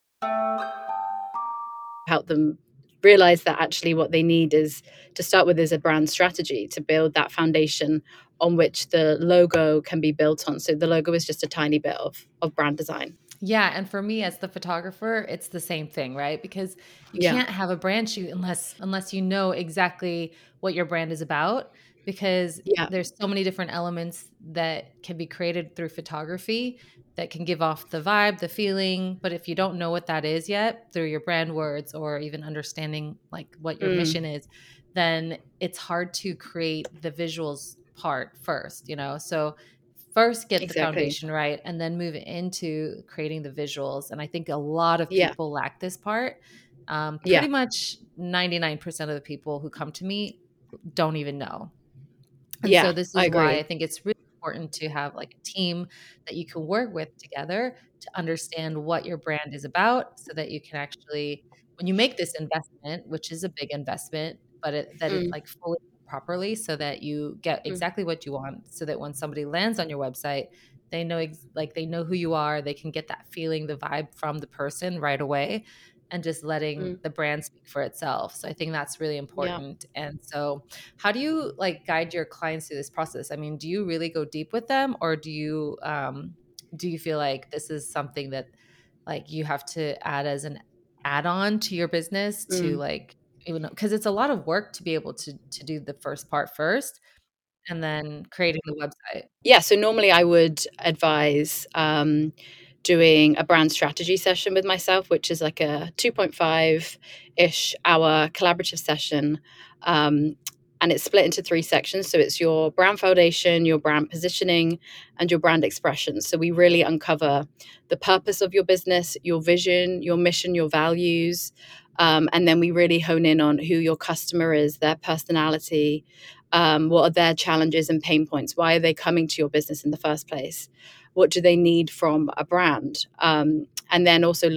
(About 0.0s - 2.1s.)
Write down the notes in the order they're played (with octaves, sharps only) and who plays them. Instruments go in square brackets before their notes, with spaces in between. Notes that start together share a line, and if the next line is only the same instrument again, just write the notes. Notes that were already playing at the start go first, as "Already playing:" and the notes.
[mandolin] A3 [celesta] G5
[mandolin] D#6 E6 G6
[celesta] G5 A5
A#5 D6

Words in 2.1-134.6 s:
help them realize that actually what they need is to start with is a brand strategy to build that foundation on which the logo can be built on. So the logo is just a tiny bit of of brand design. Yeah, and for me as the photographer, it's the same thing, right? Because you yeah. can't have a brand shoot unless unless you know exactly what your brand is about because yeah. there's so many different elements that can be created through photography that can give off the vibe, the feeling, but if you don't know what that is yet through your brand words or even understanding like what your mm. mission is, then it's hard to create the visuals part first, you know? So first get exactly. the foundation right and then move into creating the visuals and i think a lot of people yeah. lack this part um, pretty yeah. much 99% of the people who come to me don't even know and yeah, so this is I why i think it's really important to have like a team that you can work with together to understand what your brand is about so that you can actually when you make this investment which is a big investment but it, that mm. it like fully properly so that you get mm. exactly what you want so that when somebody lands on your website they know ex- like they know who you are they can get that feeling the vibe from the person right away and just letting mm. the brand speak for itself so i think that's really important yeah. and so how do you like guide your clients through this process i mean do you really go deep with them or do you um do you feel like this is something that like you have to add as an add-on to your business mm. to like even because it's a lot of work to be able to to do the first part first and then creating the website yeah so normally i would advise um, doing a brand strategy session with myself which is like a 2.5 ish hour collaborative session um, and it's split into three sections. So it's your brand foundation, your brand positioning, and your brand expression. So we really uncover the purpose of your business, your vision, your mission, your values, um, and then we really hone in on who your customer is, their personality, um, what are their challenges and pain points? Why are they coming to your business in the first place? What do they need from a brand? Um, and then also